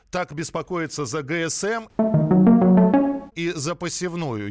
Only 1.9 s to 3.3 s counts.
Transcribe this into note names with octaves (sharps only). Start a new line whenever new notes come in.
A3
D#3
F#3
A#3
F#3
A3
C#4